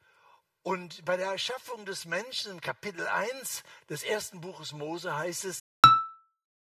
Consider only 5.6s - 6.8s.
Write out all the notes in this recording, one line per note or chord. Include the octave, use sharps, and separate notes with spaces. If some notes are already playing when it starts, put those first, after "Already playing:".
E6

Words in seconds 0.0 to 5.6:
Und bei der Erschaffung des Menschen in Kapitel 1 des ersten Buches Mose heißt es,